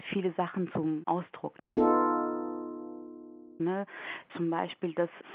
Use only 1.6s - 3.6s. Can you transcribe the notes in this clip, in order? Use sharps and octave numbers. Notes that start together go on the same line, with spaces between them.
B3 D#4 F4 A4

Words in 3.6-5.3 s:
Ne? Zum Beispiel, dass